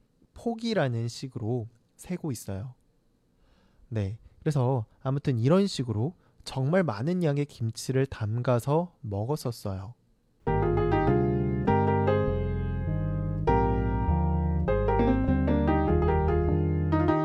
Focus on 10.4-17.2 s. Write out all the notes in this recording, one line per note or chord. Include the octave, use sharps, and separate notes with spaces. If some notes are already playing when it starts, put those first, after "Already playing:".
G#1 G2 D#3 A#3 G4 A#4
F4 G#4
F4 G#4
D#4 G4
D2 C3 G3 D4 F4 G#4
G2 D3 G#3 C4 G4 A#4
G4 A#4
G#4 C5
F1 F2 C3 G3
G1 G2 D#3
A#1 G#2 F3 C4 G4 A#4
D#2 D3 F3
G#1 G#2 G3 G#4 C5
G4 A#4
A#3
C4
D#2 D3 G3 C4
A#3 D4
D#4 G4
F1 D#2 D#3 G3 F4 G#4
G#4
G4 A#4
F4 G#4
F2 D#3 G3 D4
D#4
F4
D#3 D#4 G4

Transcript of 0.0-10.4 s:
포기라는 식으로 세고 있어요. 네. 그래서 아무튼 이런 식으로 정말 많은 양의 김치를 담가서 먹었었어요.